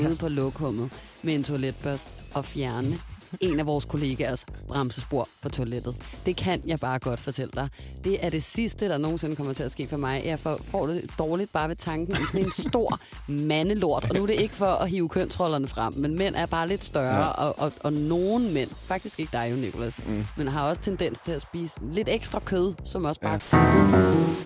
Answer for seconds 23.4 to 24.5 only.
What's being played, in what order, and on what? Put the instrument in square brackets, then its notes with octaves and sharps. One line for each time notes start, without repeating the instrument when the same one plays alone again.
[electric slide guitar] E2 D#3 A3 C4 [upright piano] B2 B3
[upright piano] G2 G3
F#2 F#3
E3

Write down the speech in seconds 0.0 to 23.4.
ude på lokummet med en toiletbørst og fjerne en af vores kollegaers bremsespor på toilettet. Det kan jeg bare godt fortælle dig. Det er det sidste, der nogensinde kommer til at ske for mig. Jeg får, det dårligt bare ved tanken om sådan en stor mandelort. Og nu er det ikke for at hive kønsrollerne frem, men mænd er bare lidt større, ja. og, og, og nogle mænd, faktisk ikke dig jo, Nicolas, mm. men har også tendens til at spise lidt ekstra kød, som også bare ja.